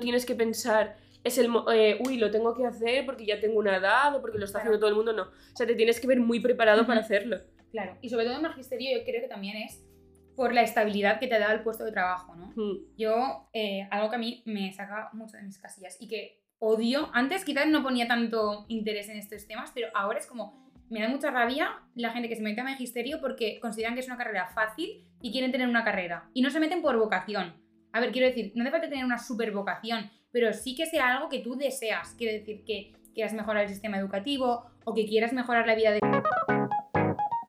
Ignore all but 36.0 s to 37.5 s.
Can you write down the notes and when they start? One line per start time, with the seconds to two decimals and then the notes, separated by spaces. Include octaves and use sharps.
36.02 C#3 G#3 B3
36.13 C#5
36.25 D#5
36.32 F#5
36.37 E5
36.48 C#3 G#3 B3 F#5
36.71 G#5
36.94 G#2 D#3 F#3 B3 G#5
37.19 G#5
37.31 A#5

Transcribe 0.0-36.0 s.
tienes que pensar, es el, eh, uy, lo tengo que hacer porque ya tengo una edad o porque lo está Claro. haciendo todo el mundo, no, o sea, te tienes que ver muy preparado para hacerlo. Claro, y sobre todo en magisterio yo creo que también es por la estabilidad que te da el puesto de trabajo, ¿no? Mm, Yo, eh, algo que a mí me saca mucho de mis casillas y que odio, antes quizás no ponía tanto interés en estos temas, pero ahora es como, me da mucha rabia la gente que se mete a magisterio porque consideran que es una carrera fácil y quieren tener una carrera y no se meten por vocación. A ver, quiero decir, no hace falta tener una super vocación, pero sí que sea algo que tú deseas. Quiero decir, que quieras mejorar el sistema educativo o que quieras mejorar la vida de